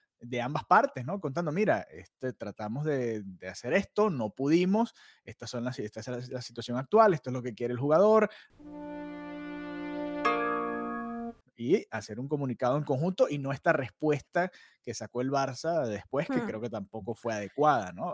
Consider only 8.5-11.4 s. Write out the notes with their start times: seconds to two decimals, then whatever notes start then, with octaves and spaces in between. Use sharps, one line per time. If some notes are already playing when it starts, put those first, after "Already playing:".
8.61 F3 D4
10.25 A#3 C#6 D#6 G#6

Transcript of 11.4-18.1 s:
y hacer un comunicado en conjunto y no esta respuesta que sacó el Barça después, que hmm. creo que tampoco fue adecuada, ¿no?